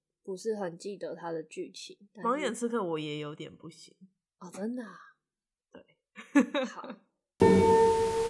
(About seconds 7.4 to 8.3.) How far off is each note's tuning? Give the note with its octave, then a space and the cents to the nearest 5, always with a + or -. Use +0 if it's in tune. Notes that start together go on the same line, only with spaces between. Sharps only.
A4 +45